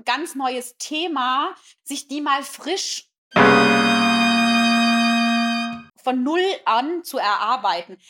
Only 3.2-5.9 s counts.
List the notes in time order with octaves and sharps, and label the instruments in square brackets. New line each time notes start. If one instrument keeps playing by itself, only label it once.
[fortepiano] C2 C#3 B3 [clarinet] A#3 [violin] D#6 G6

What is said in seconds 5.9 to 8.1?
von null an zu erarbeiten,